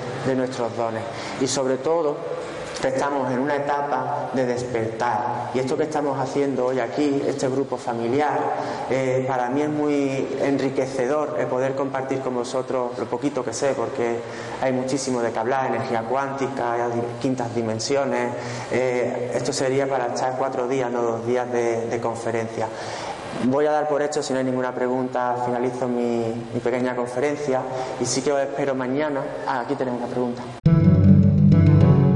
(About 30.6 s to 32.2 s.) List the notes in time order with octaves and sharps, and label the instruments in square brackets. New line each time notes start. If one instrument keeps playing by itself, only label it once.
[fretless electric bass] D3 E3
G2 F#3
G2
D3 G3
D3
G2
G2 E3
D3
C#3 F#3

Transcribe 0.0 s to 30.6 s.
de nuestros dones. Y sobre todo, estamos en una etapa de despertar. Y esto que estamos haciendo hoy aquí, este grupo familiar, eh, para mí es muy enriquecedor el poder compartir con vosotros lo poquito que sé, porque hay muchísimo de que hablar, energía cuántica, quintas dimensiones. Eh, esto sería para echar cuatro días, no dos días de, conferencia. Voy a dar por hecho, si no hay ninguna pregunta, finalizo mi, mi pequeña conferencia y sí que os espero mañana. Ah, aquí tenemos una pregunta.